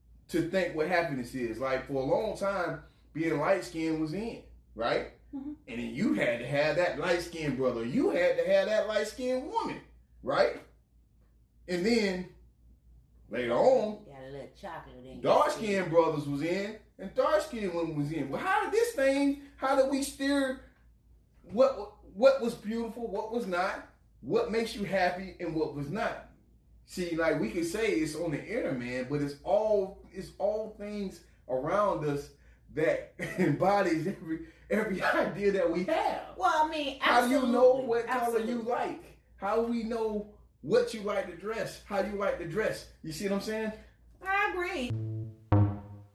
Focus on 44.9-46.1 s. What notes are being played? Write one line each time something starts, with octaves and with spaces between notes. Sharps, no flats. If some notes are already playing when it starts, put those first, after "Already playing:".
Already playing: A2
G#2